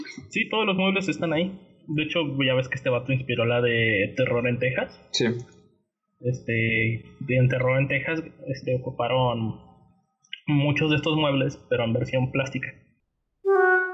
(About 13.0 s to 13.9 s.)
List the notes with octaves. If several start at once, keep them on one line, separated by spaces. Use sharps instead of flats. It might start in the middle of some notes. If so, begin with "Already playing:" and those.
G4
F#4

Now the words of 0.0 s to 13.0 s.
Sí, todos los muebles están ahí. De hecho, ya ves que este vato inspiró la de Terror en Texas. Sí. Este, en Terror en Texas, este, ocuparon muchos de estos muebles, pero en versión plástica.